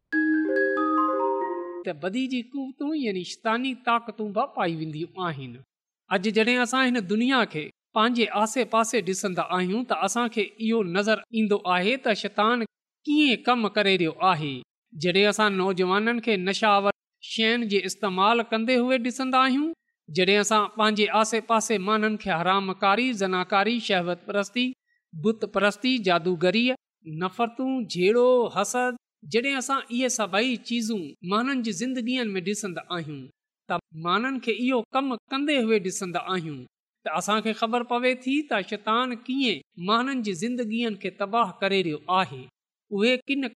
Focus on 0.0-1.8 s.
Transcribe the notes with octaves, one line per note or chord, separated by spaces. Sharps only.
D#4 G#6
G6
G4 C5
G#6
D#4 D#6
C6
G4 C5
A#5
F4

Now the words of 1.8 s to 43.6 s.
त बदी जी कुवतूं यानी शितानी ताक़तूं बि पाई वेंदियूं आहिनि अॼु जॾहिं असां हिन दुनिया खे पंहिंजे आसे पासे ॾिसंदा आहियूं त असांखे इहो नज़र ईंदो आहे त शैतान कीअं कमु करे रहियो आहे जॾहिं असां नौजवाननि खे नशावर शयुनि जे इस्तेमालु कंदे हूहे ॾिसंदा आहियूं जॾहिं असां पंहिंजे आसे पासे माननि खे हरामकारी ज़नाकारी शहवत परस्ती बुत परस्ती जादूगरीअ नफ़रतूं जहिड़ो हसद जॾहिं असां इहे सभई चीज़ूं माननि जी ज़िंदगीअ में ॾिसंदा आहियूं त माननि खे इहो कमु कंदे हुए ॾिसंदा आहियूं त असां खे ख़बर पवे थी त शैतान कीअं माननि जे ज़िंदगीअ खे तबाह करे रहियो आहे उहे किन